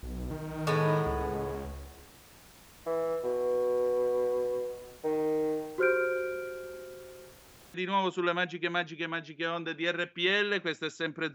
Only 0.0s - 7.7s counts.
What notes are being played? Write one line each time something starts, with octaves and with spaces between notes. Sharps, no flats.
B1
D#3
A2 G#3 B3
C#2
E3
B2
D#3
F#4 G4 C5 F6 G6 D7